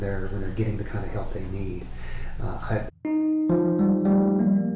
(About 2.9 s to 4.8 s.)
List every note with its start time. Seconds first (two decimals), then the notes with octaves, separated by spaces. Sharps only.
3.05 D#4
3.49 F3
3.79 G3
4.05 G3
4.10 A3
4.39 A#3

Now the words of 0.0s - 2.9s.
they're when they're getting the kind of help they need. Uh,